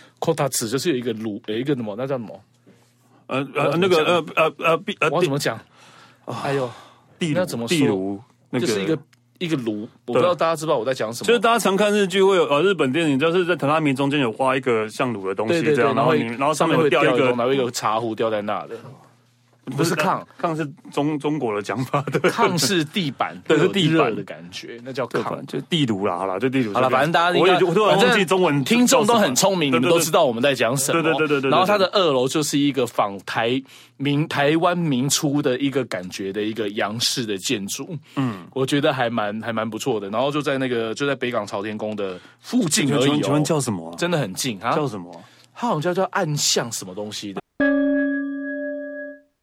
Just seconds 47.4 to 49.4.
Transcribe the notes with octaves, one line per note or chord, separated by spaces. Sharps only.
C#4 D5 G#6